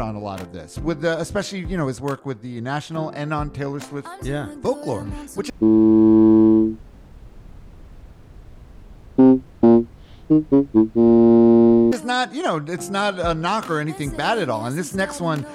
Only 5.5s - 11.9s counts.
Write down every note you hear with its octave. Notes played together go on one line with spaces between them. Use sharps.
A2
C3
A#2
D#3
C#3
A2
A#2